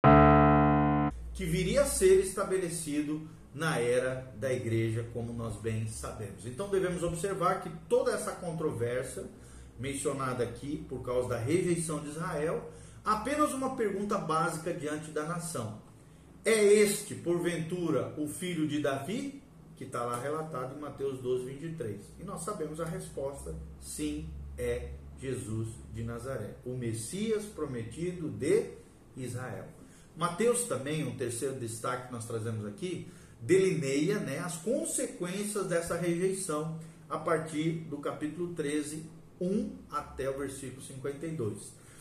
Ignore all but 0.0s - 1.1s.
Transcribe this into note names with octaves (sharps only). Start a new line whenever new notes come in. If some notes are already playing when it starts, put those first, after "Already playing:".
D2